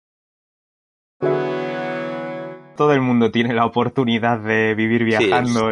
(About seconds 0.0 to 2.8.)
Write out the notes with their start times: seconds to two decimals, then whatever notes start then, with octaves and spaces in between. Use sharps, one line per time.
1.22 D3 E3 F#3 B3 F#4 G#4 E5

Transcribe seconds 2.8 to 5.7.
todo el mundo tiene la oportunidad de vivir viajando